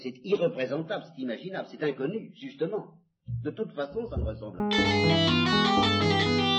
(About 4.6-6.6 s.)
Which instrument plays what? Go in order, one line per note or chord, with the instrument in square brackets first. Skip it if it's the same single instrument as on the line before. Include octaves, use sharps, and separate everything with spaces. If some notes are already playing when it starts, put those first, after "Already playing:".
Already playing: [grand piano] G#3
[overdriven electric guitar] A4
[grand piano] G2
[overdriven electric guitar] A4
G#4
[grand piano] E3
[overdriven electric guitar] E4
[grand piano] B3 [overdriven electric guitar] F4
[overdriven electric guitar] F#4
[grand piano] G#3
[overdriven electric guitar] G4
[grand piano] G2
[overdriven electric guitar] A4
[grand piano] E3 [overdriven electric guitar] G#4
[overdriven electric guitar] G4
G#4
[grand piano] B3
[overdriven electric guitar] G4